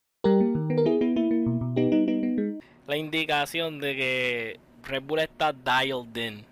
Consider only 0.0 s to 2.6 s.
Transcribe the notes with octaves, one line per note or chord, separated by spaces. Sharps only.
G3 G4 A#4
A#3
D#3
B3
A#4
B3 E4 G#4
B3 E4
A#3 E4
A#3
B2
B2
B3 D#4 G4
G3 D#4
B3 D#4
B3
G#3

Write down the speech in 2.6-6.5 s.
la indicación de que Red Bull está dialed in.